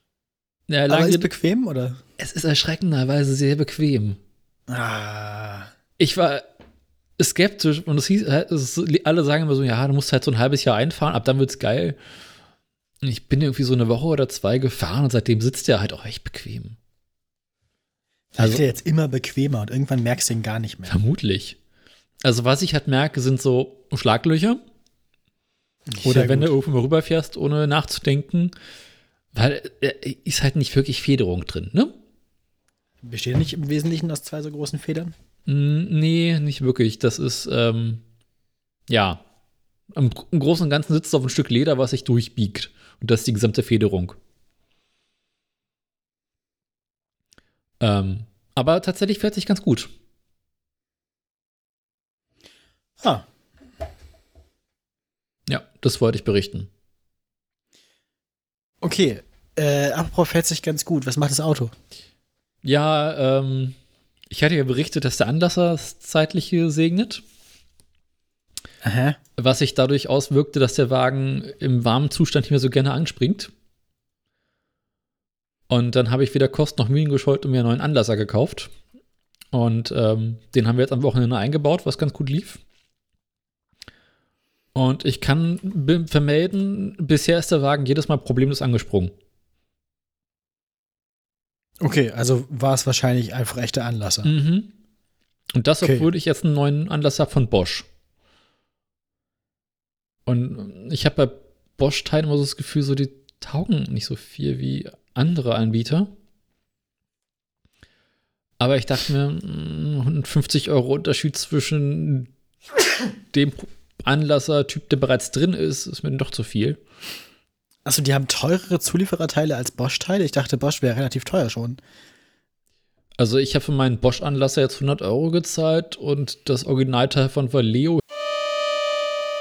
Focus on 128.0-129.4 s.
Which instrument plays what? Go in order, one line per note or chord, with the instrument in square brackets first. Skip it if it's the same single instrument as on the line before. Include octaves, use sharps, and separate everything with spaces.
[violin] D5 D#5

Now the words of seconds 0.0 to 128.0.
Ja, Aber ist bequem, oder? es ist erschreckenderweise sehr bequem. Ah. Ich war skeptisch und es hieß, es alle sagen immer so, ja, du musst halt so ein halbes Jahr einfahren, ab dann wird's geil. Und ich bin irgendwie so eine Woche oder zwei gefahren und seitdem sitzt der halt auch echt bequem. Also, der jetzt immer bequemer und irgendwann merkst du ihn gar nicht mehr. Vermutlich. Also was ich halt merke, sind so Schlaglöcher. Oder wenn gut. du irgendwo mal rüberfährst, ohne nachzudenken. Weil äh, ist halt nicht wirklich Federung drin, ne? Besteht nicht im Wesentlichen aus zwei so großen Federn? Mm, Nee, nicht wirklich. Das ist, ähm, ja. Im, Im Großen und Ganzen sitzt es auf ein Stück Leder, was sich durchbiegt. Und das ist die gesamte Federung. Ähm, aber tatsächlich fährt sich ganz gut. Ah, Ja, das wollte ich berichten. okay. Äh, apropos fährt sich ganz gut. Was macht das Auto? Ja, ähm, ich hatte ja berichtet, dass der Anlasser es zeitlich gesegnet. Aha. was sich dadurch auswirkte, dass der Wagen im warmen Zustand nicht mehr so gerne anspringt. Und dann habe ich weder Kosten noch Mühen gescheut und mir einen neuen Anlasser gekauft. Und ähm, den haben wir jetzt am Wochenende eingebaut, was ganz gut lief. Und ich kann vermelden, bisher ist der Wagen jedes Mal problemlos angesprungen. Okay, also war es wahrscheinlich einfach echter Anlasser. Mhm. Und das, Okay. obwohl ich jetzt einen neuen Anlasser von Bosch. Und ich habe bei Bosch-Teilen immer so das Gefühl, so die taugen nicht so viel wie andere Anbieter. Aber ich dachte mir, mm, 150 Euro Unterschied zwischen dem Anlasser-Typ, der bereits drin ist, ist mir doch zu viel. Achso, die haben teurere Zuliefererteile als Bosch-Teile? Ich dachte, Bosch wäre relativ teuer schon. Also ich habe für meinen Bosch-Anlasser jetzt 100 Euro gezahlt und das Originalteil von Valeo